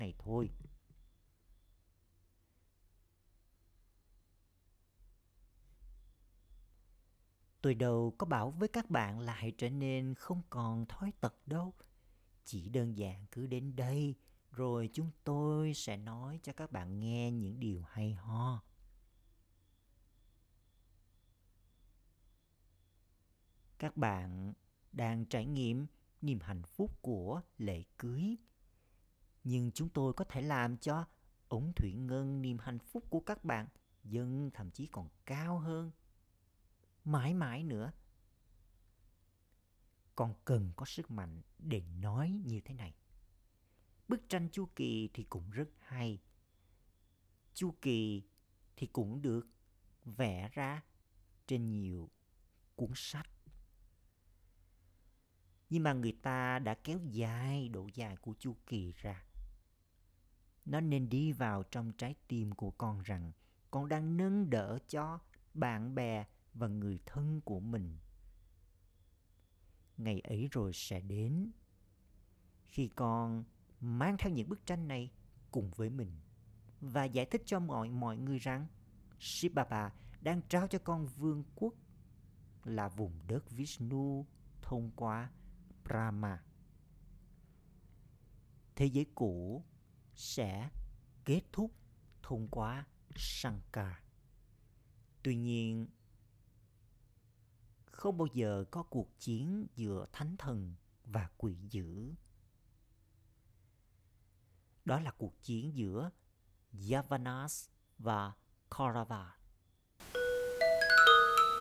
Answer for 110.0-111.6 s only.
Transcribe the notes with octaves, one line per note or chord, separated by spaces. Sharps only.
B4
E5
G#6
F#6
E6
A#4 D#6
E6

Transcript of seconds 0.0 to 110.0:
này thôi Tôi đâu có bảo với các bạn là hãy trở nên không còn thói tật đâu. Chỉ đơn giản cứ đến đây, rồi chúng tôi sẽ nói cho các bạn nghe những điều hay ho. Các bạn đang trải nghiệm niềm hạnh phúc của lễ cưới. Nhưng chúng tôi có thể làm cho ống thủy ngân niềm hạnh phúc của các bạn dâng thậm chí còn cao hơn mãi mãi nữa. Con cần có sức mạnh để nói như thế này. Bức tranh chu kỳ thì cũng rất hay. Chu kỳ thì cũng được vẽ ra trên nhiều cuốn sách. Nhưng mà người ta đã kéo dài độ dài của chu kỳ ra. Nó nên đi vào trong trái tim của con rằng con đang nâng đỡ cho bạn bè và người thân của mình ngày ấy rồi sẽ đến khi con mang theo những bức tranh này cùng với mình và giải thích cho mọi mọi người rằng Sipapa đang trao cho con vương quốc là vùng đất Vishnu thông qua Brahma. Thế giới cũ sẽ kết thúc thông qua Shankar. Tuy nhiên, không bao giờ có cuộc chiến giữa thánh thần và quỷ dữ. Đó là cuộc chiến giữa Yavanas và Kaurava.